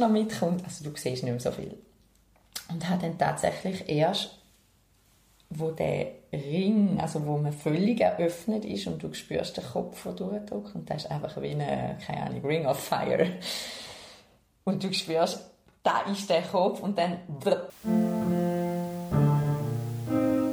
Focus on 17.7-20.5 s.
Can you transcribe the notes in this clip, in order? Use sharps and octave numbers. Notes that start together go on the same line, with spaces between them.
F3 A3
F3
A2 D3
A#2
C4 D#4